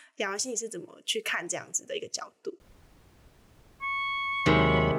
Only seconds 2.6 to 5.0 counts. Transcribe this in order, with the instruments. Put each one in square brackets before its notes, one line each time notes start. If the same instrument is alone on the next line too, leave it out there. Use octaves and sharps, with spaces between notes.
[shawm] C#6
[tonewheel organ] D#2 F#3 B5 [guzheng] C3 D#3 G#3